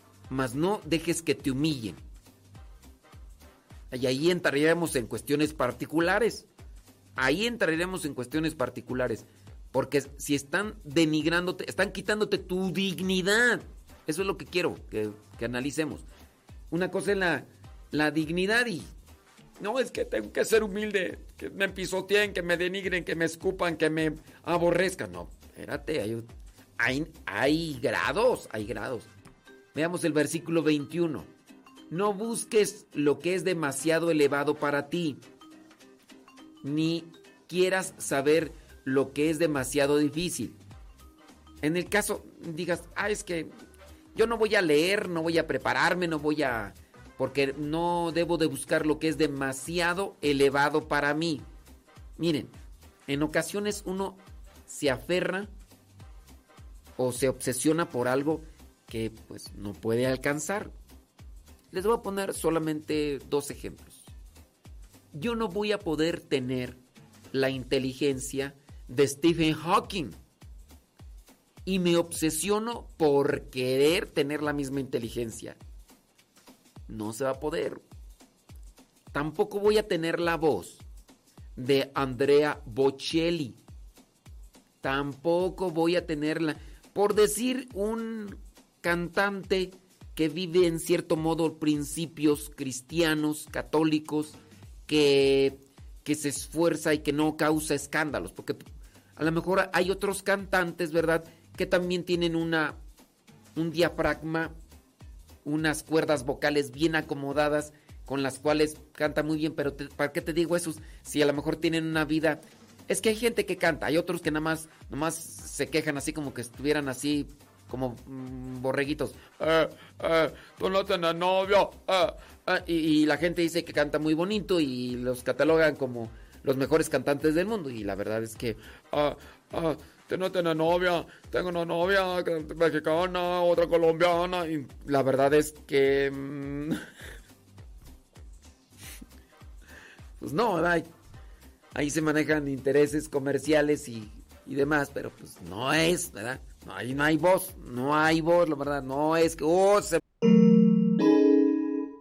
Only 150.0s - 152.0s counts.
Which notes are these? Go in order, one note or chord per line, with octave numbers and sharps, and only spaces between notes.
E3 F#3 A3 A#4
C#4 D#4 G#4 A4 B5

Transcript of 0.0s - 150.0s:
mas no dejes que te humillen. Y ahí entraremos en cuestiones particulares. Ahí entraremos en cuestiones particulares. Porque si están denigrándote, están quitándote tu dignidad. Eso es lo que quiero que, analicemos. Una cosa es la, la dignidad y... No, es que tengo que ser humilde, que me pisoteen, que me denigren, que me escupan, que me aborrezcan. No, espérate, hay, hay, hay grados, hay grados. Veamos el versículo 21. No busques lo que es demasiado elevado para ti, ni quieras saber lo que es demasiado difícil. En el caso, digas, ah, es que yo no voy a leer, no voy a prepararme, no voy a... porque no debo de buscar lo que es demasiado elevado para mí. Miren, en ocasiones uno se aferra o se obsesiona por algo que pues no puede alcanzar. Les voy a poner solamente dos ejemplos. Yo no voy a poder tener la inteligencia de Stephen Hawking. Y me obsesiono por querer tener la misma inteligencia. No se va a poder. Tampoco voy a tener la voz de Andrea Bocelli. Tampoco voy a tenerla. Por decir un cantante que vive en cierto modo principios cristianos, católicos, que, que se esfuerza y que no causa escándalos. Porque a lo mejor hay otros cantantes, ¿verdad? Que también tienen una un diafragma, unas cuerdas vocales bien acomodadas con las cuales canta muy bien, pero ¿para qué te digo eso? Si a lo mejor tienen una vida es que hay gente que canta, hay otros que nada más, nada más se quejan así como que estuvieran así como mm, borreguitos. Eh, tú no novio. Y, y, la gente dice que canta muy bonito y los catalogan como los mejores cantantes del mundo. Y la verdad es que, ah, ah, no tengo novia, tengo una novia mexicana, otra colombiana. Y la verdad es que... Mm, pues no, ahí, ahí se manejan intereses comerciales y, y, demás, pero pues no es, ¿verdad? Hay, no hay voz, no hay voz, la verdad, no es que, oh, es el